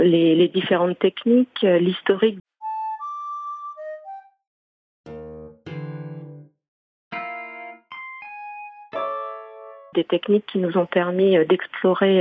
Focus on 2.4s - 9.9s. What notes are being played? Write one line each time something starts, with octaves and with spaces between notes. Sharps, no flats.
A5
D6
D#5
G5
D#2
D3 E3 G3 C5
A#3 E4 F4
C6
G#5
A4 C#5 E5 D6